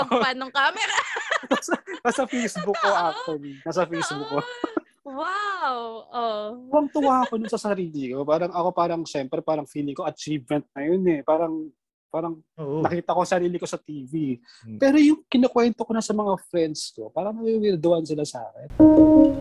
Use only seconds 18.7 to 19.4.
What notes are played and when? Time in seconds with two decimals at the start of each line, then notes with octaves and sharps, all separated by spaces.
18.80 D#4
18.97 D#4
19.15 C#4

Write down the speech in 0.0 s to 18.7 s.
pagpan ng camera? nasa Facebook ko actually. Nasa Facebook ko. Wow. Oh. Tuwang tuwa ako nun sa sarili ko. Parang ako parang syempre parang feeling ko achievement na yun eh. Parang parang Oo. nakita ko sarili ko sa TV. Hmm. Pero yung kinukwento ko na sa mga friends ko, parang nawiwirdoan sila sa akin.